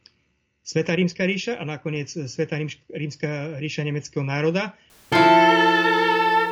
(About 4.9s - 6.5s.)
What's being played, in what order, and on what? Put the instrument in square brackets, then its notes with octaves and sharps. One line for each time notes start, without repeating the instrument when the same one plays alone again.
[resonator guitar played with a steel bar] F3 E4 [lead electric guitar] A4